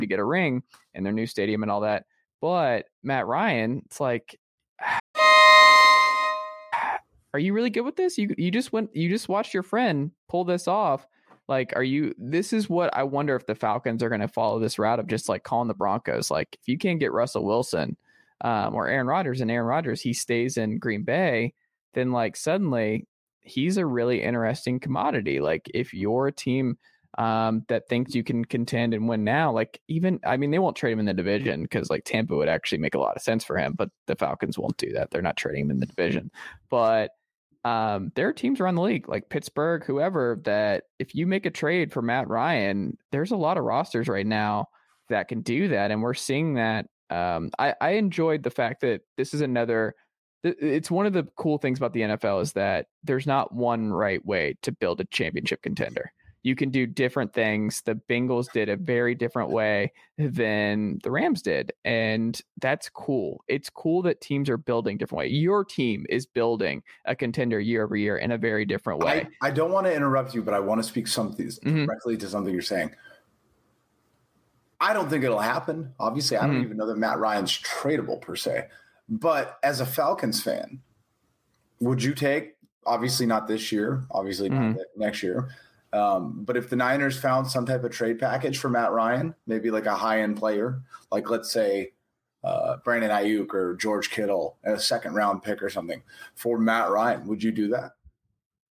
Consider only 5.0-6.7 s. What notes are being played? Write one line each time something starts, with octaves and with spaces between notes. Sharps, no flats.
D#5 C6